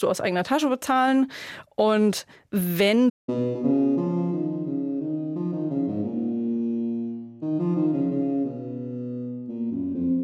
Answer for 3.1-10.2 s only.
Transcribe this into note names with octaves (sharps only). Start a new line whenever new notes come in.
B2
B2
C#3
F3
D#3
C#3
D#3
F3
D#3
C#3
G#2
A#2
D#3
F3
D#3
C#3
C#3
B2
A#2
F#2
F2